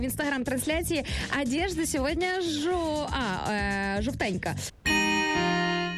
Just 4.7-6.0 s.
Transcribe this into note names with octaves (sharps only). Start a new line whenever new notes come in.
F2 G#3 D#4 G4 A#6 D#7 F#7
F3 F4